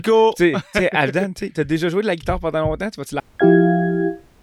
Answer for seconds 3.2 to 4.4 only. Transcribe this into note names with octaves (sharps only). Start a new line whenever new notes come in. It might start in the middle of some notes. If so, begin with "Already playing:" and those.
F3 E4 G4 F5 G#6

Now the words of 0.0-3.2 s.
Bico. Tu sais- Aldan, tu t'as déjà joué de la guitare pendant longtemps, tu vas-tu la